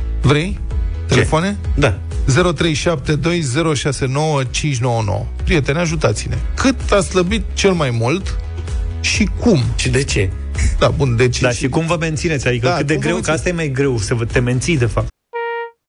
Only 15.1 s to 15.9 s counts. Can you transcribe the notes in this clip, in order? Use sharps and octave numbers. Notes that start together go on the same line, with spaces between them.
A#4